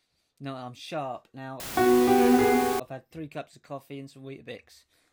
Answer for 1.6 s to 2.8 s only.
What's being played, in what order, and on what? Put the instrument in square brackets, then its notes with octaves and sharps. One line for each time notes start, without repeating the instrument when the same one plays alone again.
[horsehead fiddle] B3 [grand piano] F#4
[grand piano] G4
G#4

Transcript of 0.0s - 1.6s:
No, I'm sharp now.